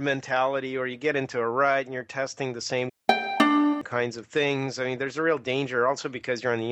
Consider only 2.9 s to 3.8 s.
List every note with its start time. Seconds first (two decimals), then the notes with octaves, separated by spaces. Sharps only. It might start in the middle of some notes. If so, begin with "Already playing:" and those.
3.09 G5
3.40 D4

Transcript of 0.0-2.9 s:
mentality, or you get into a rut and you're testing the same